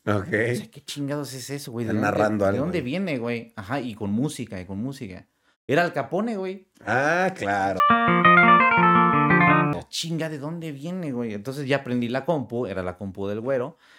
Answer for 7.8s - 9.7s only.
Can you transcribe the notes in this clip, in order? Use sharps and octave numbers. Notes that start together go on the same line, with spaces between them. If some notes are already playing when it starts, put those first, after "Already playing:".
Already playing: D5
A#3
F3
F3 D#5
F5
A#3 D5
A#3 C5
A#4
F3
A4
A#3
D3
F3 G4
F4
D3 D#4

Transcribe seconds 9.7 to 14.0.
sea, chinga, ¿de dónde viene, güey? Entonces ya aprendí la compu, era la compu del güero.